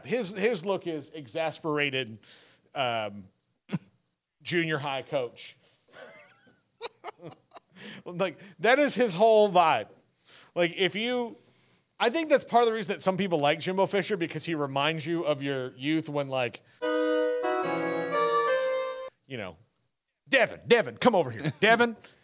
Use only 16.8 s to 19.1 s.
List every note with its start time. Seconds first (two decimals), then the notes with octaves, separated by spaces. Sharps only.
16.83 D#4 B4
17.42 D#4 E4 F#4
17.62 B2 E3 F3 C#4 E4 C#5
18.12 A#4 D5
18.48 C5